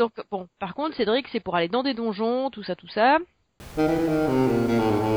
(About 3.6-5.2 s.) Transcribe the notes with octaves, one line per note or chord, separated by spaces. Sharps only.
D#3
E3
E3
D#3
C3
A#2
A#2
A2
G#2
A2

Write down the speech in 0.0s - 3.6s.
Donc, bon, par contre, Cédric, c'est pour aller dans des donjons, tout ça, tout ça.